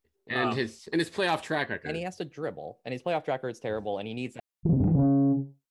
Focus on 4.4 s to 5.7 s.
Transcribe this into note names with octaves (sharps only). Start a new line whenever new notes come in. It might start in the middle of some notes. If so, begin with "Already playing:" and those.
E3
C3
G2
E3
C#3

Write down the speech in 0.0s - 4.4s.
and Um, his and his playoff track record. and he has to dribble, and his playoff track is terrible, and he needs to